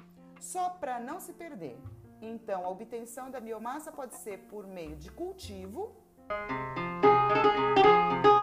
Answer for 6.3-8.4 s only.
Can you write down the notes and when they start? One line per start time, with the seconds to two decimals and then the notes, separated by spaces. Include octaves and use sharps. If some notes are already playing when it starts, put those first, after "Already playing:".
Already playing: G#3
6.49 C3
6.76 F3
7.03 C3 G#4
7.29 G#3
7.35 A4
7.44 G#4
7.57 C3
7.76 G4
7.83 F3 G#4
8.10 C3
8.24 G#4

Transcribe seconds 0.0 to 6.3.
Só para não se perder, então a obtenção da biomassa pode ser por meio de cultivo,